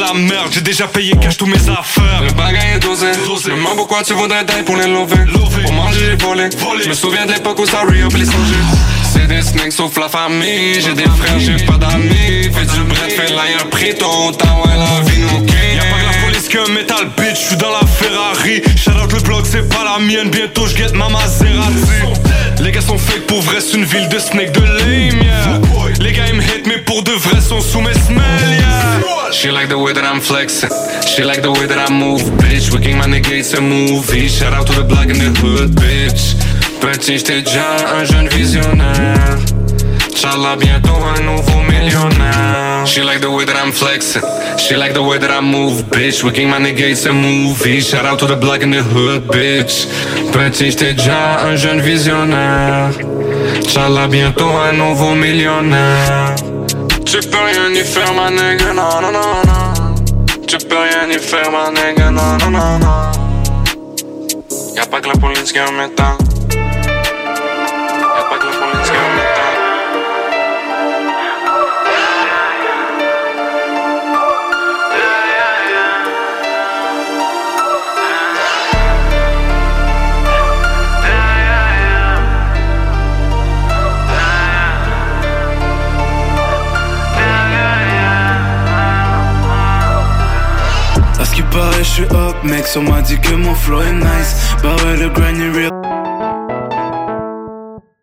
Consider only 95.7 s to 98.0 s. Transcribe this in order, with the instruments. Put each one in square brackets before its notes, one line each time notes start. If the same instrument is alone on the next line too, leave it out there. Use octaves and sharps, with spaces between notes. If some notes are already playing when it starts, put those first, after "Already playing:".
Already playing: [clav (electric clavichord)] F#3
[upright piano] G#5
[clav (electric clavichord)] E4
[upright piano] A5
[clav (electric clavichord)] A3 [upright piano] A5
[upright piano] G#5
[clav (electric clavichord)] B2 [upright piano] E5
[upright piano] A5
[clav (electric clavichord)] E4
[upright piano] G#5
[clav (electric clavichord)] A3